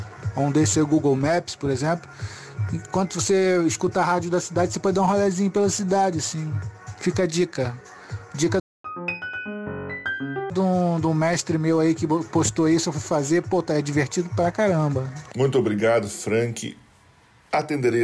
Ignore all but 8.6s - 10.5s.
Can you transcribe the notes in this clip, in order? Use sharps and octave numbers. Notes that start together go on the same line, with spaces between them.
D#6
F3
D#7
F#6
F#6
G#3
F#1
B6
G6
C#3
G4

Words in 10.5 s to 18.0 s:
de um, de um mestre meu aí que postou isso, eu fui fazer, pô, tá é divertido pra caramba. Muito obrigado, Frank. Atenderei